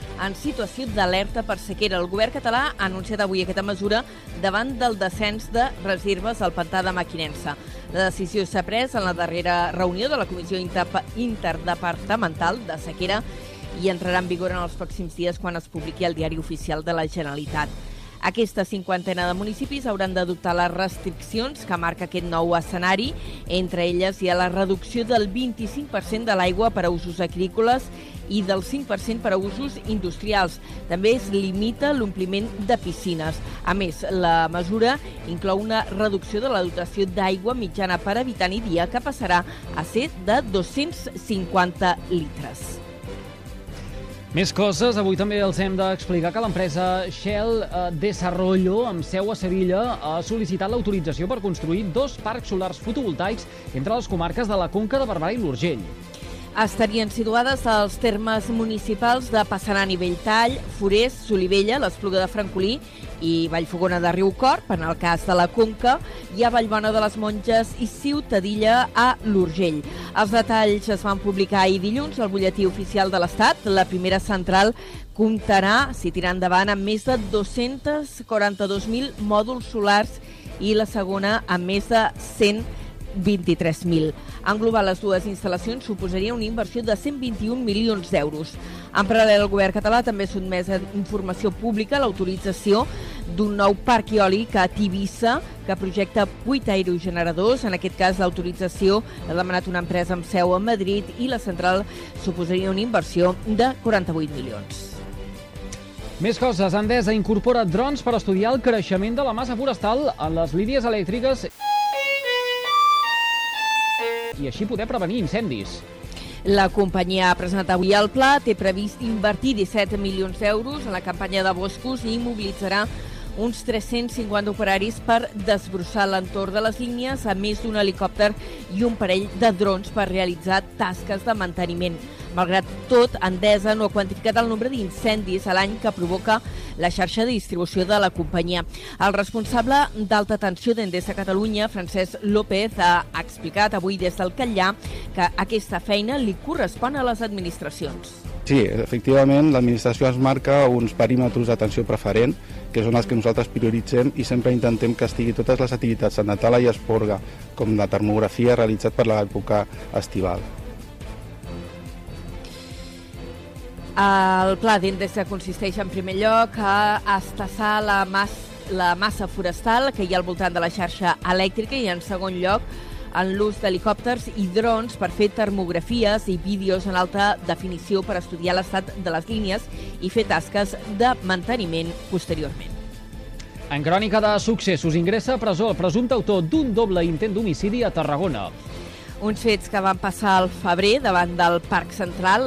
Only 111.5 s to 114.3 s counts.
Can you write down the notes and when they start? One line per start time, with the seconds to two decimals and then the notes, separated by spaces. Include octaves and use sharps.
111.61 G#5
111.95 C#5
112.26 B4
112.66 D6
113.05 A#5
113.56 A5
114.01 A#3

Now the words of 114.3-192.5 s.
i així poder prevenir incendis. La companyia ha presentat avui el pla, té previst invertir 17 milions d'euros en la campanya de boscos i mobilitzarà uns 350 operaris per desbrossar l'entorn de les línies, a més d'un helicòpter i un parell de drons per realitzar tasques de manteniment. Malgrat tot, Endesa no ha quantificat el nombre d'incendis a l'any que provoca la xarxa de distribució de la companyia. El responsable d'alta tensió d'Endesa Catalunya, Francesc López, ha explicat avui des del Catllà que aquesta feina li correspon a les administracions. Sí, efectivament, l'administració es marca uns perímetres d'atenció preferent, que són els que nosaltres prioritzem i sempre intentem que estigui totes les activitats de tala i esporga com la termografia realitzat per l'època estival. El pla d'Endesa consisteix en primer lloc a estassar la, mas, la massa forestal que hi ha al voltant de la xarxa elèctrica i en segon lloc en l'ús d'helicòpters i drons per fer termografies i vídeos en alta definició per estudiar l'estat de les línies i fer tasques de manteniment posteriorment. En crònica de successos ingressa a presó el presumpte autor d'un doble intent d'homicidi a Tarragona. Uns fets que van passar al febrer davant del Parc Central.